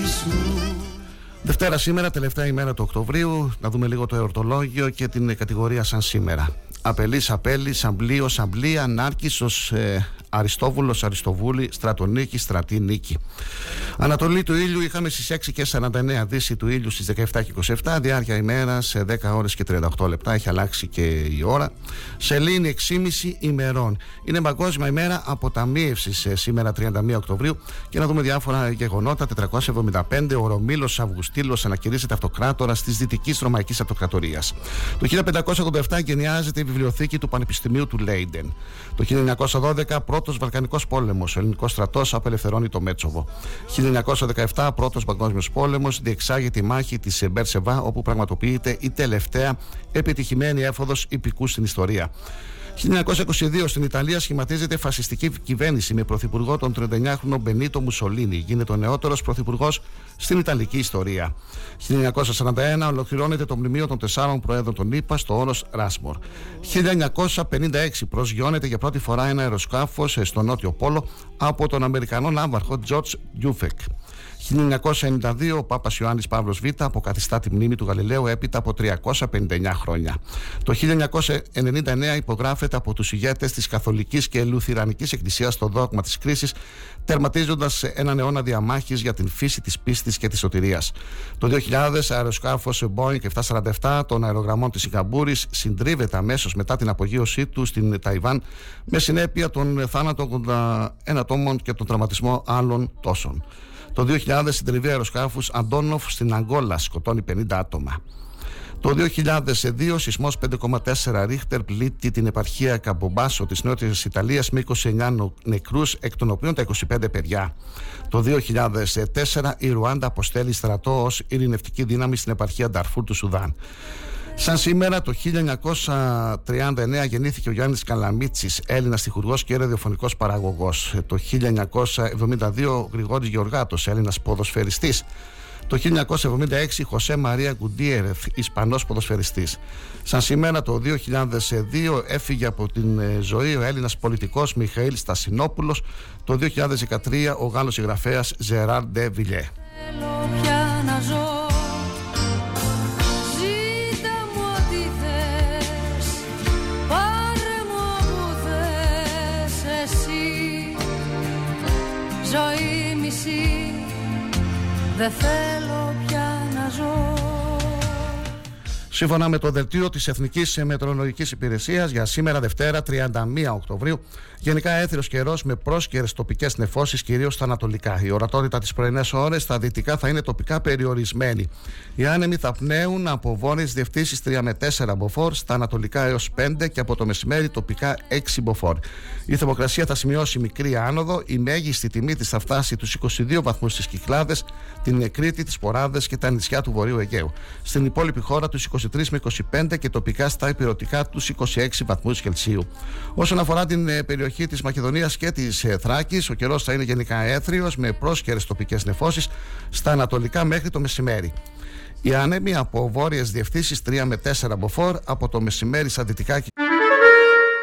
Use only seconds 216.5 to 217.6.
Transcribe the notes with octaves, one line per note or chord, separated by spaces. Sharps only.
D4
E4
A4
C#5
A#4